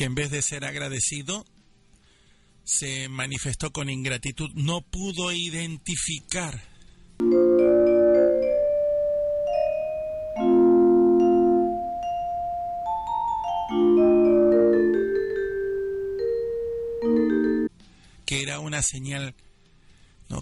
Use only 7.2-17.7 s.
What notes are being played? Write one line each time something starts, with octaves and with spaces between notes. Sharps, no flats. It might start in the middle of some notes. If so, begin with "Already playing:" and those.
Already playing: A#3 D4 F4
C5
D5
D5
C5
D5
F5
D#5
A3 C4 F4 F5
F5
F5
A5
A#5
A5
F5
G5
A3 D4 F4 G5
D#5
D5
A#4
A4
G4
A4
A4
G4
A#4
A#3 D#4 A#4
A4
G4
A4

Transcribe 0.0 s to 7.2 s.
en vez de ser agradecido, se manifestó con ingratitud, no pudo identificar